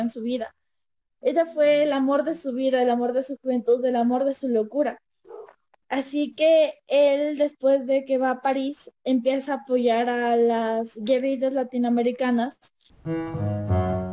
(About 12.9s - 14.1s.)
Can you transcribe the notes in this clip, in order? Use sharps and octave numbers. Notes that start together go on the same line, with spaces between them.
E3
G#2
F#2